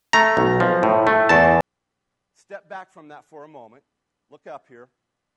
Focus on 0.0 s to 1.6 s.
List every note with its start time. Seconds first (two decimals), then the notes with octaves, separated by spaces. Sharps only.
0.13 A3 A#5
0.37 B1
0.60 F3
0.83 A2
1.07 A3
1.29 E2 A5